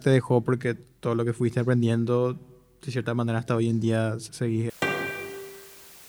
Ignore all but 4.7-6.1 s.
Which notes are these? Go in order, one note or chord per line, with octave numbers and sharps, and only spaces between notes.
G4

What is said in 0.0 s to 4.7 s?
te dejó porque todo lo que fuiste aprendiendo, de cierta manera hasta hoy en día seguís